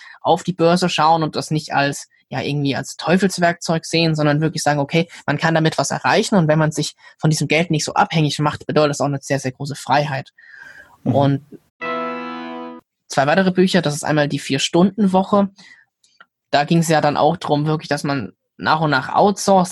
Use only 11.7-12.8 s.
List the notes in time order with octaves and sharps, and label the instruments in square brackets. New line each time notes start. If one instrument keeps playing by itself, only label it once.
[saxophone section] E3 B3 [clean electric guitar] F4 E5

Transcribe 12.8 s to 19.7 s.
zwei weitere Bücher, das ist einmal die Vier-Stunden-Woche. Da ging es ja dann auch darum, wirklich, dass man nach und nach outsourced.